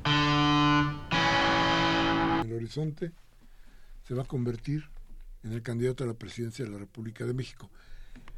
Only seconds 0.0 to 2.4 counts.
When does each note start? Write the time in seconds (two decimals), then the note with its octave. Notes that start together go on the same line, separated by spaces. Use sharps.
0.06 D3
1.12 E3 C#4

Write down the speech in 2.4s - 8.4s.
el horizonte, se va a convertir en el candidato a la presidencia de la República de México.